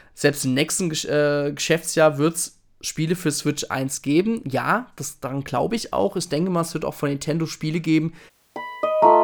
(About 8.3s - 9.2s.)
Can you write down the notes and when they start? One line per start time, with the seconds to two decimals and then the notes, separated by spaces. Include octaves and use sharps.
8.56 B5
8.83 D#5
9.02 A3 F4 A#5 B5